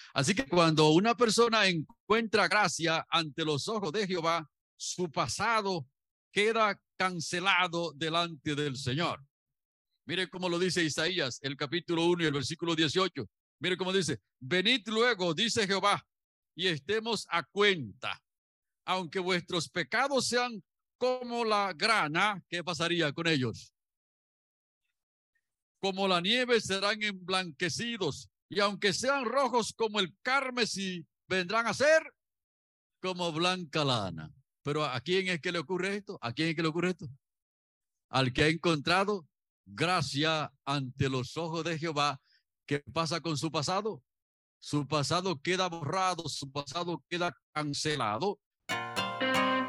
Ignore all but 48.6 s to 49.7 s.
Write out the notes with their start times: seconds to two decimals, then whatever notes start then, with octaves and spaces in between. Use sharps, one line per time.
48.69 A#2 F4 F#5
48.96 G3 C5 F5
49.22 C4
49.34 G3 C#5 D#5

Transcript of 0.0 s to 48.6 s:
Así que cuando una persona encuentra gracia ante los ojos de Jehová, su pasado queda cancelado delante del Señor. Mire cómo lo dice Isaías, el capítulo 1 y el versículo 18. Mire cómo dice, venid luego, dice Jehová, y estemos a cuenta. Aunque vuestros pecados sean como la grana, ¿qué pasaría con ellos? Como la nieve serán emblanquecidos, y aunque sean rojos como el carmesí, vendrán a ser como blanca lana. Pero ¿a quién es que le ocurre esto? ¿A quién es que le ocurre esto? Al que ha encontrado gracia ante los ojos de Jehová. ¿Qué pasa con su pasado? Su pasado queda borrado, su pasado queda cancelado,